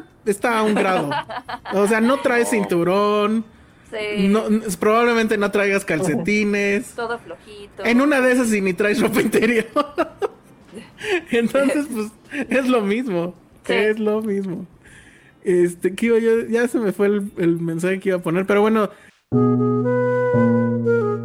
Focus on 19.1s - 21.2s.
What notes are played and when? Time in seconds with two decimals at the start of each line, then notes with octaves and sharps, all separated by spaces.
19.32 B2 G#4
19.58 G#4
19.84 B4
20.33 A#2
20.85 A#4
21.01 G#4